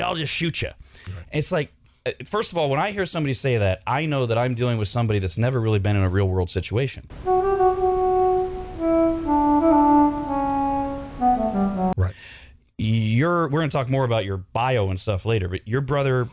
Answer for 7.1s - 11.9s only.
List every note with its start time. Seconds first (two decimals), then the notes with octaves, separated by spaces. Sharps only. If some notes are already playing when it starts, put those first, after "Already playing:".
7.26 F#4
7.42 G4
7.58 F#4
7.75 F#4
8.74 E4
9.23 D4
9.61 E4
9.72 D4
10.22 C#4
11.20 B3
11.36 A3
11.53 G3
11.70 F#3